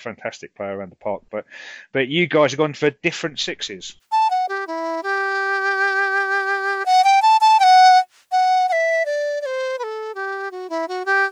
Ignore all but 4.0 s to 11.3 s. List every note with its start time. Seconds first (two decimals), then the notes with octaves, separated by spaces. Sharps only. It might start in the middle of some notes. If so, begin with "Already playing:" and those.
4.12 A5
4.30 F#5
4.49 G4
4.67 E4
5.03 G4
6.86 F#5
7.04 G5
7.22 A5
7.41 A5
7.60 G5
7.63 F#5
8.32 F#5
8.69 F#5
8.72 E5
9.05 D5
9.41 D5
9.46 C5
9.79 B4
9.83 A4
10.15 G4
10.51 F#4
10.70 E4
10.88 F#4
11.06 G4